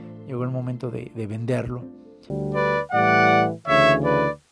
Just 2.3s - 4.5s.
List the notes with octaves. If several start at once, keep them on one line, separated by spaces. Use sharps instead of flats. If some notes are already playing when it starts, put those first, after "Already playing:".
Already playing: D2 D3 G3
B4 D5
A2 E3 G3 D5 F#5
D2 C#3 E3 C#5 E5
B4 D5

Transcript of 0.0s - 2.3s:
llegó el momento de venderlo.